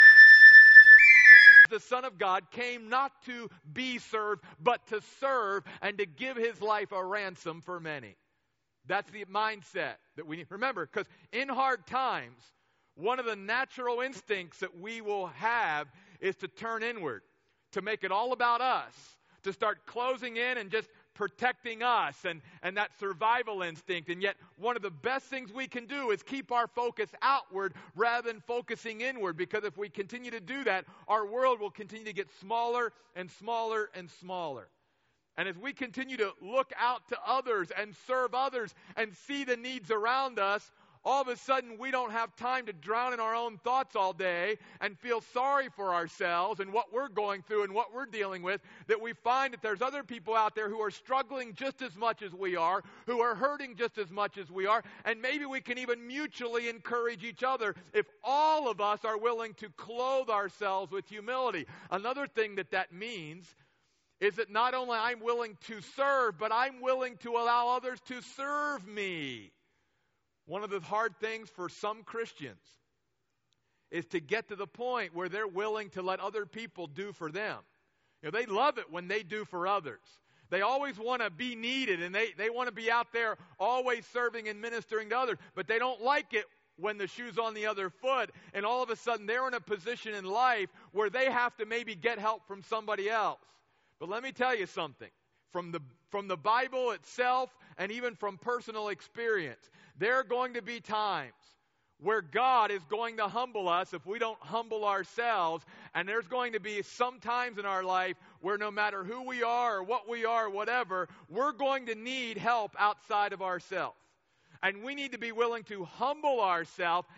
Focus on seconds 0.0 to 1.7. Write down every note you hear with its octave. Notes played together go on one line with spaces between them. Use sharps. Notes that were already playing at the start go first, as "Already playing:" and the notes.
Already playing: A6
D7
C7
B6
A6
G#6
G#6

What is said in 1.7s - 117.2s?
the Son of God, came not to be served, but to serve and to give his life a ransom for many. That's the mindset that we need. Remember, because in hard times, one of the natural instincts that we will have is to turn inward, to make it all about us, to start closing in and just protecting us and, and that survival instinct. And yet, one of the best things we can do is keep our focus outward rather than focusing inward. Because if we continue to do that, our world will continue to get smaller and smaller and smaller. And as we continue to look out to others and serve others and see the needs around us, all of a sudden we don't have time to drown in our own thoughts all day and feel sorry for ourselves and what we're going through and what we're dealing with, that we find that there's other people out there who are struggling just as much as we are, who are hurting just as much as we are, and maybe we can even mutually encourage each other if all of us are willing to clothe ourselves with humility. Another thing that that means is that not only I'm willing to serve, but I'm willing to allow others to serve me. One of the hard things for some Christians is to get to the point where they're willing to let other people do for them. You know, they love it when they do for others. They always want to be needed and they, they want to be out there always serving and ministering to others, but they don't like it when the shoe's on the other foot and all of a sudden they're in a position in life where they have to maybe get help from somebody else. But let me tell you something from the, from the Bible itself and even from personal experience. There are going to be times where God is going to humble us if we don't humble ourselves. And there's going to be some times in our life where no matter who we are or what we are, or whatever, we're going to need help outside of ourselves. And we need to be willing to humble ourselves